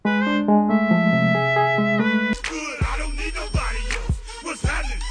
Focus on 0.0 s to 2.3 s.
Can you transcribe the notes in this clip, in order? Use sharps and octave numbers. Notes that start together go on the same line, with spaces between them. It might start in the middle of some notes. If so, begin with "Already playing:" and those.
G#3 B4
C5
D4
G#3
A3 E5
F3
C3
G#4
G#4
G#3
A3 B4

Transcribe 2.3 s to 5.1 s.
good. I don't need nobody else. What's happening?